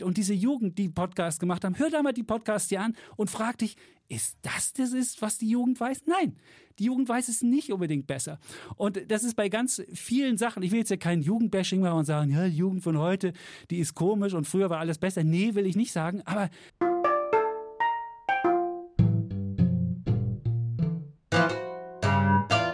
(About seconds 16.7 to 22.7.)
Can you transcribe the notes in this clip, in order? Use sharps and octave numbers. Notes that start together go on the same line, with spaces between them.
F4
D5
A4
A#5
G5
F4
A2 C3 E3 F#3
G2
F#2 B2 F3 F#3
D1 G2 A#2 D3
A#2
D3 E3
E3 F3 F4
F#4
G2 C#3
E2 F4 D5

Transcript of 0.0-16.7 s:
Und diese Jugend, die Podcast gemacht haben, hör da mal die Podcasts hier an und frag dich, ist das das ist, was die Jugend weiß? Nein, die Jugend weiß es nicht unbedingt besser. Und das ist bei ganz vielen Sachen. Ich will jetzt ja kein Jugendbashing machen und sagen, ja, die Jugend von heute, die ist komisch und früher war alles besser. Nee, will ich nicht sagen. Aber